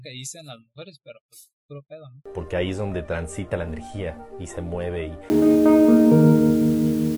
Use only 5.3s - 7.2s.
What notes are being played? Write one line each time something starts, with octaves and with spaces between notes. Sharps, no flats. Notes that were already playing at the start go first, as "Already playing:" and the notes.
Already playing: D#2 A#3 D#4 G#4
D#4
D#4
A#3
D#3 A#4
D#2